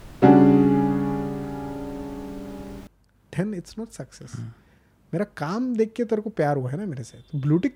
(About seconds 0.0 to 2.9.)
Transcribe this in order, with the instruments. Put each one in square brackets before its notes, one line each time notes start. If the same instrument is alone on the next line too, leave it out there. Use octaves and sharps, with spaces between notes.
[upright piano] C#3 G3 C#4 D4 F#4 G#4